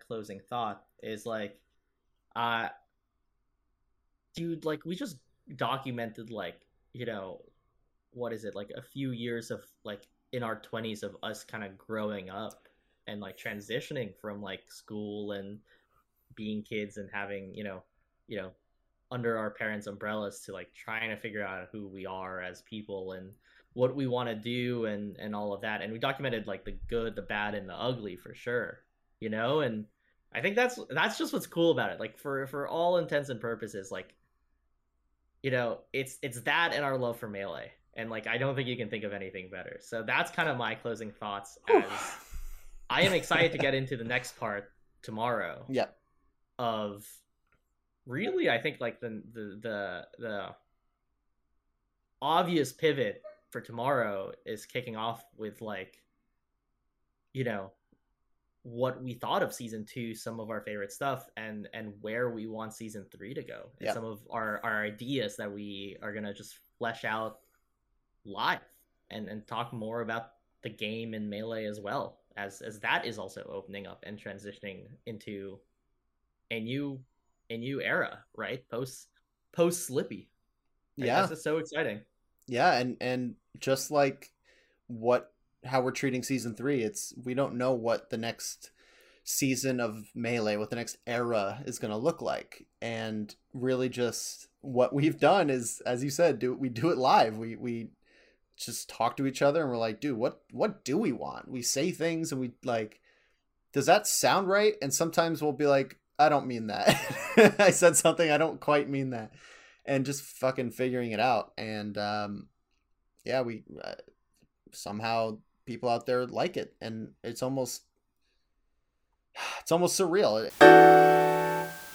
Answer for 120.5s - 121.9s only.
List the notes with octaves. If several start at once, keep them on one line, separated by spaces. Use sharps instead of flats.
E3 D4 F#4 A4 G6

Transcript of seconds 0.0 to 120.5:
closing thought is like, uh, dude, like we just documented like you know, what is it like a few years of like in our twenties of us kind of growing up and like transitioning from like school and being kids and having you know, you know, under our parents' umbrellas to like trying to figure out who we are as people and what we want to do and and all of that. And we documented like the good the bad and the ugly for sure you know? And i think that's that's just what's cool about it. Like for for all intents and purposes like you know it's it's that and our love for melee. And like i don't think you can think of anything better. So that's kind of my closing thoughts as i am excited to get into the next part tomorrow yep. of really i think like the the the, the obvious pivot for tomorrow is kicking off with like you know what we thought of season two, some of our favorite stuff, and and where we want season three to go, and Yep. some of our our ideas that we are gonna just flesh out live and and talk more about the game and melee as well as as that is also opening up and transitioning into a new a new era, right? Post post Slippi. Like, Yeah. this is so exciting. Yeah, and and just like what how we're treating season three, it's we don't know what the next season of melee, what the next era is going to look like, and really just what we've done is, as you said, do we do it live? We we just talk to each other and we're like, dude, what what do we want? We say things and we like, does that sound right? And sometimes we'll be like, I don't mean that. I said something I don't quite mean that and just fucking figuring it out and um yeah we uh, somehow people out there like it and it's almost it's almost surreal it,